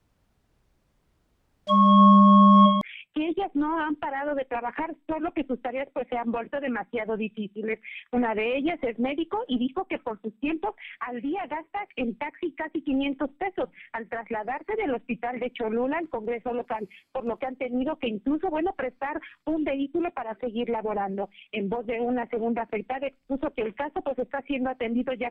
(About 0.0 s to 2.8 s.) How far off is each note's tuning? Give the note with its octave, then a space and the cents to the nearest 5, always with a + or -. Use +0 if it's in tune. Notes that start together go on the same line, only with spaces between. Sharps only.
G3 +35 C#6 -25